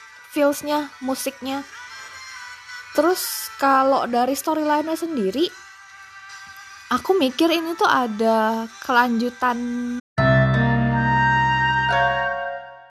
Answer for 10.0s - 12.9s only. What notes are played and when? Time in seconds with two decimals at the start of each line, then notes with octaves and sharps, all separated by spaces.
10.18 C2 C3 E5 A6
10.54 A#3 D#4
10.95 A#5 G6
11.89 C#5 F5 F#5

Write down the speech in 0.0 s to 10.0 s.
feelsnya musiknya. Terus kalau dari storyline sendiri aku mikir ini tuh ada kelanjutan